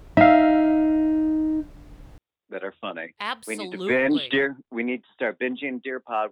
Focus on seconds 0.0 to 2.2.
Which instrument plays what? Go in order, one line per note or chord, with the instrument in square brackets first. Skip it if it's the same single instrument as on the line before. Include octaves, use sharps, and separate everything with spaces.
[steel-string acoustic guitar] D#4 [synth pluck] E5 F5